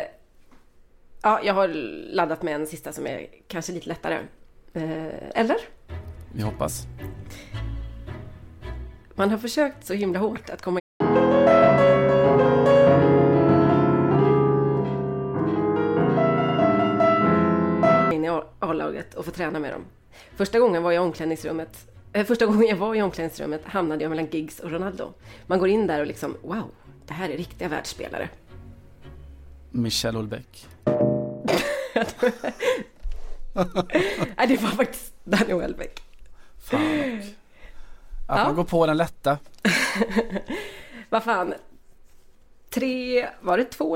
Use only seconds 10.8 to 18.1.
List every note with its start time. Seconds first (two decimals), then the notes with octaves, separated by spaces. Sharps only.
11.00 E1 E2 E3 G#3 G#4
11.16 C5
11.31 C#5
11.47 E5
11.62 C#2 C3 G3 E5
11.78 C#5
11.93 C#5
12.09 C#5
12.24 E1 E2 C#3 G#4
12.39 C5
12.45 A#4
12.66 C#5
12.86 G1 F2 C#3 E3 A#4
13.02 G#4
13.17 F4
13.33 E4
13.48 G1 F2 C#3 F3 G#3 E4
13.63 E4
13.69 F4
14.10 C#2 C#3 E3 G3 G4
14.19 G#4
14.27 G4
14.73 C#2 C3 G3
15.34 G#1 G#2 E3 G#3
15.56 G#4
15.76 A#4
15.96 E2 C#3 G3 A#4
16.17 E5
16.38 F5
16.48 F5
16.58 A#1 G#2 G3 E5
16.79 F5
17.00 E5
17.21 F2 E3 G#3
17.83 E2 C3 G3 E5